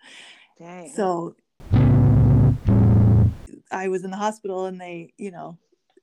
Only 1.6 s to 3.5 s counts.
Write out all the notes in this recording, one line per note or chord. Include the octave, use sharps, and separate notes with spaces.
C2 A2 C#3 B3
E1 A2 G3 C4